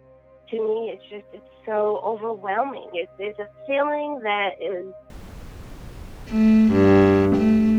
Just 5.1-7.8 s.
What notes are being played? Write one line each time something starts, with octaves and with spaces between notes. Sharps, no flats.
A3
G2
A3